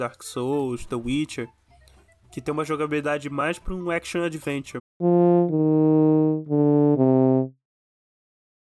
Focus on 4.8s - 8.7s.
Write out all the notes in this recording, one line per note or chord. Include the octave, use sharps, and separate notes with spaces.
F3
D#3
D3
C3